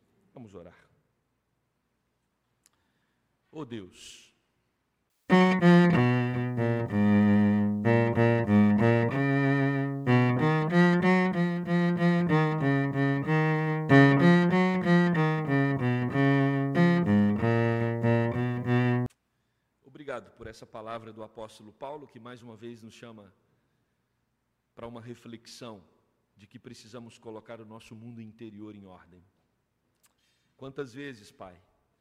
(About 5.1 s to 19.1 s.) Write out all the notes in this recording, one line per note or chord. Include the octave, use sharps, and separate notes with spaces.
F#3
F3
B2
A#2
G#2
A#2
A#2
G#2
A#2
C#3
B2
D#3
F3
F#3
F3
F3
F3
D#3
C#3
C#3
D#3
C#3
F3
F#3
F3
D#3
C#3
B2
C#3
F3
G#2
A#2
A#2
B2
B2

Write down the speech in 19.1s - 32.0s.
obrigado por essa palavra do apóstolo Paulo que mais uma vez nos chama para uma reflexão de que precisamos colocar o nosso mundo interior em ordem. Quantas vezes, Pai,